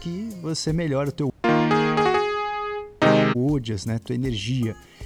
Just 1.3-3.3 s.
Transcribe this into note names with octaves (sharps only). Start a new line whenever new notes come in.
D#3 A#3 F4
G#4
G#4
F#4
G#4
C3 D#3 G#3 D#4